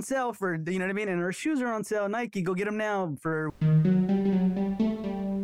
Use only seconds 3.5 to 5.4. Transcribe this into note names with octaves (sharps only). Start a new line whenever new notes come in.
D#3
F#3
G3
G3
F#3
G3
A3
G3